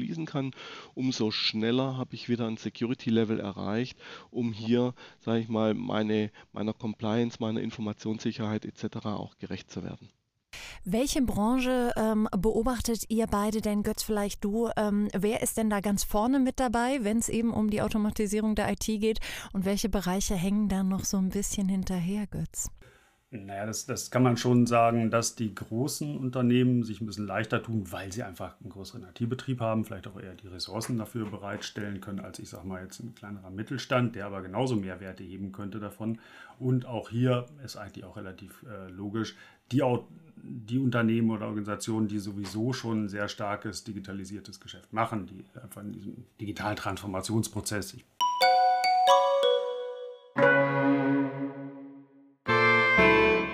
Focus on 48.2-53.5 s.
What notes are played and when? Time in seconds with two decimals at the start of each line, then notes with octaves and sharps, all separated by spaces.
48.21 B5
48.41 C5 F#5 F#6
48.84 F#5
49.07 C#5 B5 C#6 D6
49.43 B4
50.38 C#3 C#4 B4
52.48 A#2 A4 C5 D5
52.97 C#2 F#3 A3 E4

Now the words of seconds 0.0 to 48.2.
schließen kann, umso schneller habe ich wieder ein Security-Level erreicht, um hier, sage ich mal, meine, meiner Compliance, meiner Informationssicherheit etc. auch gerecht zu werden. Welche Branche ähm, beobachtet ihr beide denn, Götz, vielleicht du? Ähm, wer ist denn da ganz vorne mit dabei, wenn es eben um die Automatisierung der IT geht? Und welche Bereiche hängen da noch so ein bisschen hinterher, Götz? Naja, das, das kann man schon sagen, dass die großen Unternehmen sich ein bisschen leichter tun, weil sie einfach einen größeren IT-Betrieb haben, vielleicht auch eher die Ressourcen dafür bereitstellen können, als ich sage mal jetzt ein kleinerer Mittelstand, der aber genauso Mehrwerte heben könnte davon. Und auch hier ist eigentlich auch relativ äh, logisch, die, die Unternehmen oder Organisationen, die sowieso schon ein sehr starkes digitalisiertes Geschäft machen, die einfach in diesem digitalen Transformationsprozess, ich